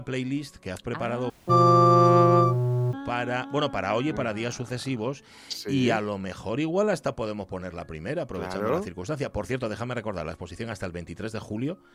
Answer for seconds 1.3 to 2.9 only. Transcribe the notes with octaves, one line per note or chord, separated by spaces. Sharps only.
B2 F3 D6